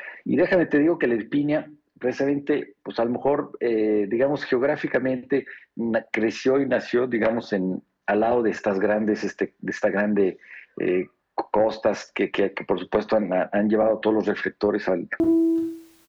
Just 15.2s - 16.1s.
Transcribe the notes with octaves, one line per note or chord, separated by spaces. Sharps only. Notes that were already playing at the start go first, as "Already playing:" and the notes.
Already playing: E4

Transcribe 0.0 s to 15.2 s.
Y déjame te digo que la precisamente, pues a lo mejor, eh, digamos, geográficamente creció y nació, digamos, en, al lado de estas grandes, este, de esta grande eh, costas que, que, por supuesto han, han, llevado todos los reflectores